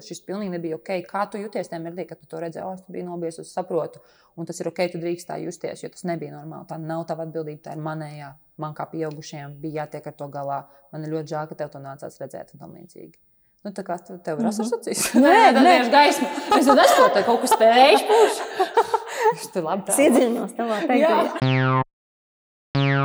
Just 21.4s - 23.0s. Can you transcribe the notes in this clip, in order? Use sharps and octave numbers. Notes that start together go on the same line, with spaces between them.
C3
C#3